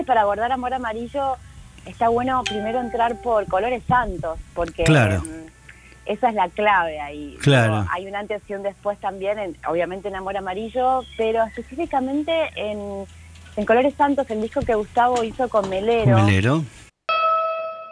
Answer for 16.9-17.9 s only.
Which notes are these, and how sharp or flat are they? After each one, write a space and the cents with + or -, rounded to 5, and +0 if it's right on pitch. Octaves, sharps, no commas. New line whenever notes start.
E5 -30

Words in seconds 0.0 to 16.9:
para abordar Amor Amarillo está bueno primero entrar por Colores Santos, porque Claro. mm, esa es la clave ahí. Claro. Hay un antes y un después también, en- obviamente en Amor Amarillo, pero específicamente en, en Colores Santos, el disco que Gustavo hizo con Melero Melero.